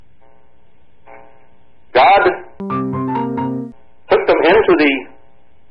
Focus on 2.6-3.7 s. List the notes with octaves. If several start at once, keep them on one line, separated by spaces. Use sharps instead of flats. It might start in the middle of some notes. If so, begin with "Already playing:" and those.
Already playing: G3
C3 D6
C3 C6
A5
A#3 A#5
C3 A#5